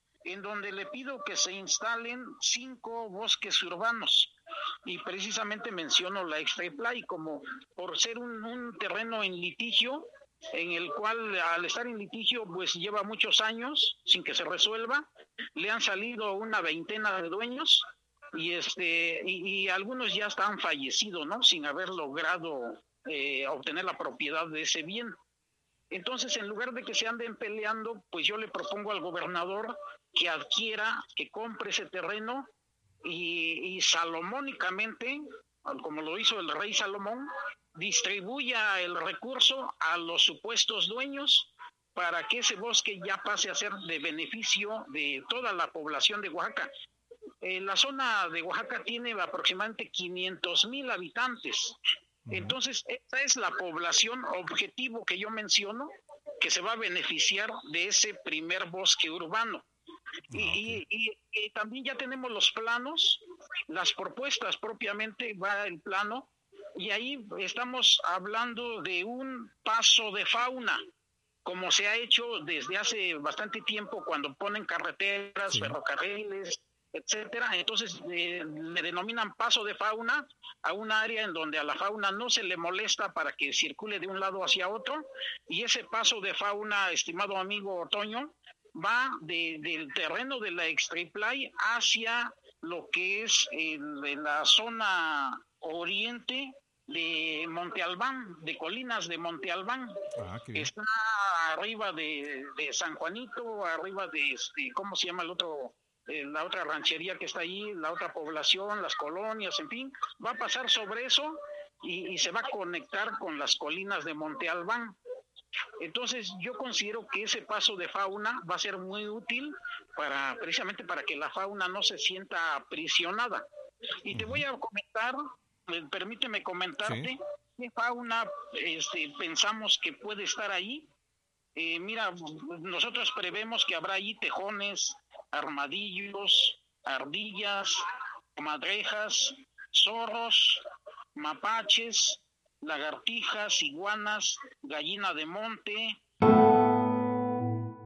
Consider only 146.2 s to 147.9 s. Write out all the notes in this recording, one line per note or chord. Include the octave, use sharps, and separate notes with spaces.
A2 A3 B3